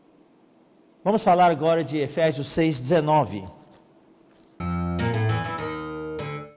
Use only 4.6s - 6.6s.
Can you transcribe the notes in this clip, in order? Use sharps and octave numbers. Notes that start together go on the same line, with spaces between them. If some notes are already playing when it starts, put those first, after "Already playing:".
Already playing: F2 F3
A#2 A#3
A2 A3
E2 E3
E2 E3
D#2 D#3
D2 D3